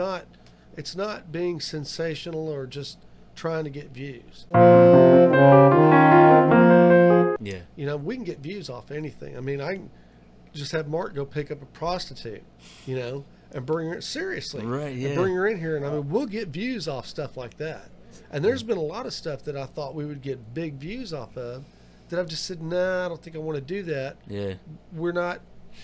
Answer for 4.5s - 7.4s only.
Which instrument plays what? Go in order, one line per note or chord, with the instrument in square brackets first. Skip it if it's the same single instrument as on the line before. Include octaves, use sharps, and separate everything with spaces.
[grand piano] A#2 [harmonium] F3
[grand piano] C4
C3
C4
[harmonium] D#3
[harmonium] C#3 [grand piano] C5
[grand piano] G4
[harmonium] D#3 [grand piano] F4
[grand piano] C#4
F4
C4
[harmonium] D#3
[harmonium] F3 [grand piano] A#3
[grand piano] C5
C5
G#4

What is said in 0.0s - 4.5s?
not. It's not being sensational or just trying to get views.